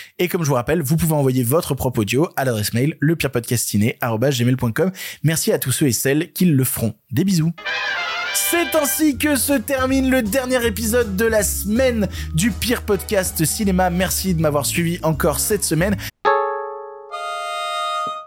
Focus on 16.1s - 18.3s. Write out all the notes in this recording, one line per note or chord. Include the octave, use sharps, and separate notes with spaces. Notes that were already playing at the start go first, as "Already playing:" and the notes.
G#4 A4 C#5
D#5 F5 D#6